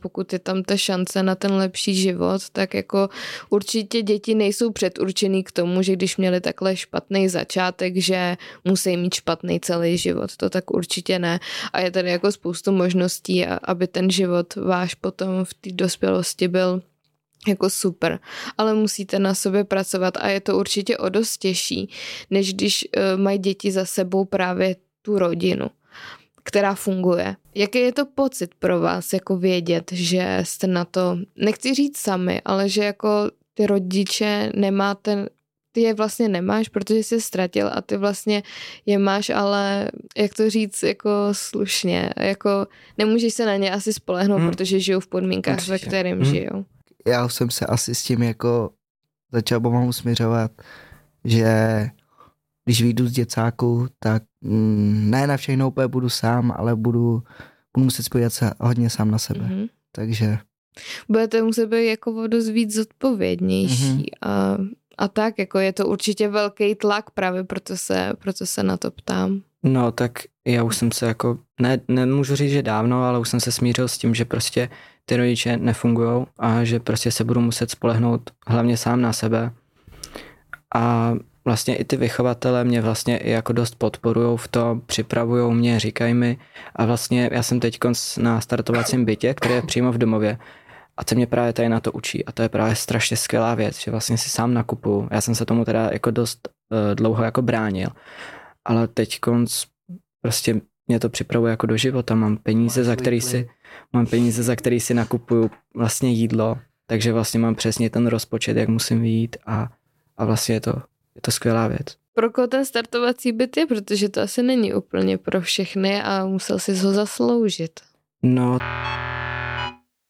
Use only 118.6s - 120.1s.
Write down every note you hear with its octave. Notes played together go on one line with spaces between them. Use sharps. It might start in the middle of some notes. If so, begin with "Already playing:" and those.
Already playing: E2 B2
A5 C#6
G#5 B5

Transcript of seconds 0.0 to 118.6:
pokud je tam ta šance na ten lepší život, tak jako určitě děti nejsou předurčený k tomu, že když měli takhle špatný začátek, že musí mít špatný celý život, to tak určitě ne. A je tady jako spoustu možností, aby ten život váš potom v té dospělosti byl jako super, ale musíte na sobě pracovat a je to určitě o dost těžší, než když uh, mají děti za sebou právě tu rodinu, která funguje. Jaký je to pocit pro vás, jako vědět, že jste na to, nechci říct sami, ale že jako ty rodiče nemáte, ty je vlastně nemáš, protože jsi ztratil a ty vlastně je máš, ale jak to říct jako slušně, jako nemůžeš se na ně asi spolehnout, hmm. protože žijou v podmínkách, Určitě. ve kterým hmm. žijou já jsem se asi s tím jako začal pomalu směřovat, že když vyjdu z děcáku, tak mm, ne na všechno úplně budu sám, ale budu, budu muset spojit se hodně sám na sebe. Mm-hmm. Takže... Budete muset být jako dost víc zodpovědnější mm-hmm. a, a tak, jako je to určitě velký tlak, právě proto se, proto se na to ptám. No tak já už jsem se jako, ne, nemůžu říct, že dávno, ale už jsem se smířil s tím, že prostě ty rodiče nefungují a že prostě se budu muset spolehnout hlavně sám na sebe. A vlastně i ty vychovatele mě vlastně i jako dost podporují v tom, připravují mě, říkají mi a vlastně já jsem teď na startovacím bytě, který je přímo v domově a co mě právě tady na to učí. A to je právě strašně skvělá věc, že vlastně si sám nakupu. Já jsem se tomu teda jako dost uh, dlouho jako bránil, ale teď prostě mě to připravuje jako do života, mám peníze, za který si, mám peníze, za který si nakupuju vlastně jídlo, takže vlastně mám přesně ten rozpočet, jak musím vyjít. A, a vlastně je to, je to skvělá věc. Pro koho ten startovací byt je, protože to asi není úplně pro všechny a musel si ho zasloužit. No